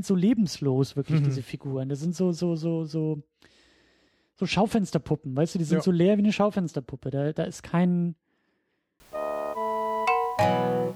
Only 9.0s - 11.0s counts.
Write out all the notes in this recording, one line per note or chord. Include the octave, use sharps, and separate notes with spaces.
D2 D#5
A3 B5
A#4 F#5 C6 E7
B2 E3 F#3 B3 D#5 G#5